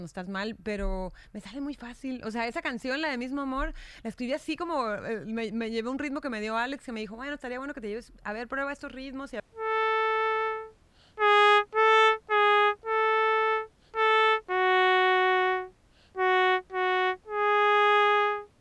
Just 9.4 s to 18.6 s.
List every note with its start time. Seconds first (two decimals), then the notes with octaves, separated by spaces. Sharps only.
9.55 A4
11.20 G#4
11.75 A4
12.31 G#4
12.86 A4
13.96 A4
14.51 F#4
16.17 F#4
16.72 F#4
17.27 G#4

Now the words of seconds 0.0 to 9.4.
estás mal, pero me sale muy fácil. O sea, esa canción, la de Mismo Amor, la escribí así como, eh, me, me llevé un ritmo que me dio Alex, que me dijo, bueno, estaría bueno que te lleves, a ver, prueba estos ritmos y a